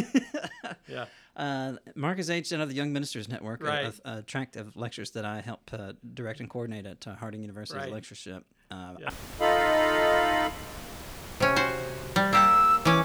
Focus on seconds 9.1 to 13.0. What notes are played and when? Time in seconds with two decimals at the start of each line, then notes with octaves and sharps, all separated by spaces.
9.41 D#4 F4 A4 D#5 F5 B5
11.40 C3 C#4
11.56 F#4 C5
12.16 G3
12.33 A#3 G4 F#5 E6
12.85 E3 C#4 D6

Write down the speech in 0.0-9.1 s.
Sorry. yeah. uh, Marcus H. and of the Young Ministers Network, a- Right. a, a tract of lectures that I help uh, direct and coordinate at uh, Harding University's Right. lectureship. Uh, Yeah.